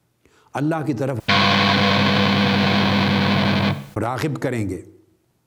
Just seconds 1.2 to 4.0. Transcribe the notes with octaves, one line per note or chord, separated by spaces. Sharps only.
C#2 G2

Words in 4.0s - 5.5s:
راغب کریں گے۔